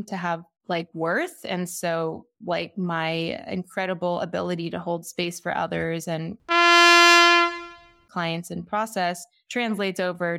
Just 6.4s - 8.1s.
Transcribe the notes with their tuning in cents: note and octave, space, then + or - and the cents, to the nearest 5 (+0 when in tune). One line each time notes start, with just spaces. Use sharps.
F4 -25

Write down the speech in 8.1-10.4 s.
clients and process translates over